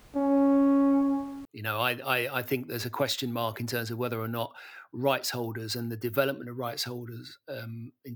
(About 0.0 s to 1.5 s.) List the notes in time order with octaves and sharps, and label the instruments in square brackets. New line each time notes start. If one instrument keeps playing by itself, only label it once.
[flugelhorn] C#4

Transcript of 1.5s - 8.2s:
You know, I, I, I think there's a question mark in terms of whether or not rights holders and the development of rights holders, um, in